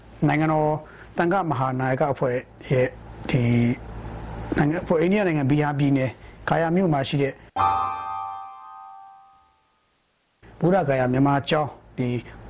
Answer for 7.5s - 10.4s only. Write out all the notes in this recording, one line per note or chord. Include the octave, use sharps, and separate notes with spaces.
G5 A5 C6 D6 D#6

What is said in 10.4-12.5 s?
ဘုရားကာယာမြန်မာကျောင်းဒီ